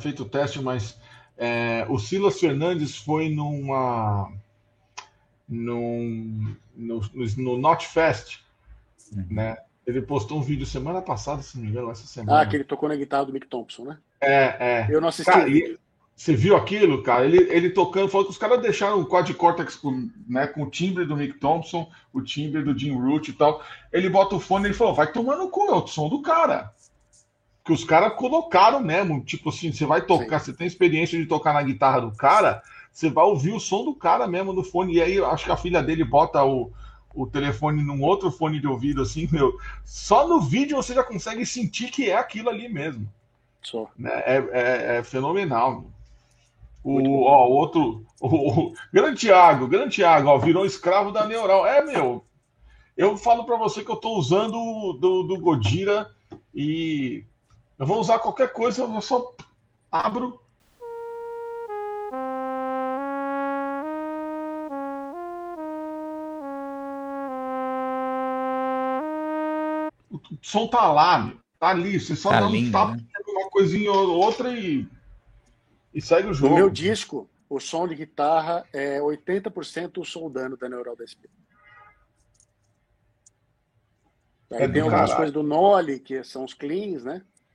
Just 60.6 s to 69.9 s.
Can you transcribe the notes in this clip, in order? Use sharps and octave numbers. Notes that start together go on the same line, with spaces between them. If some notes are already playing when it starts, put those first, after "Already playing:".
A#4
G#4
C4
C#4
D#4
C#4
F4
D#4
C#4
C4
D#4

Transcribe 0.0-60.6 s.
feito o teste, mas é, o Silas Fernandes foi numa. num, no, no, no Not Fest, Uhum. né? Ele postou um vídeo semana passada, se não me engano, essa semana. Ah, que ele tocou na guitarra do Mick Thompson, né? É, é. Eu não assisti. Cara, e você viu aquilo, cara? Ele, ele tocando, falou que os caras deixaram o Quad Cortex com, né, com o timbre do Mick Thompson, o timbre do Jim Root e tal. Ele bota o fone e ele falou: vai tomando no cu, é o som do cara. Que os caras colocaram mesmo, tipo assim, você vai tocar, você tem experiência de tocar na guitarra do cara, você vai ouvir o som do cara mesmo no fone. E aí, acho que a filha dele bota o, o telefone num outro fone de ouvido, assim, meu. Só no vídeo você já consegue sentir que é aquilo ali mesmo Só. né? É, é- é fenomenal. O, ó, o outro, o, o grande Thiago, grande Thiago, ó, virou escravo da Neural. É, meu, eu falo para você que eu tô usando o do, do Godira e eu vou usar qualquer coisa, eu só abro,